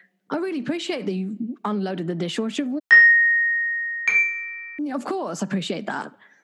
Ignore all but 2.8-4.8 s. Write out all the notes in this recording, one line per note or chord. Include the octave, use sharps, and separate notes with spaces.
A#6
D7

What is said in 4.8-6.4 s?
of course, I appreciate that.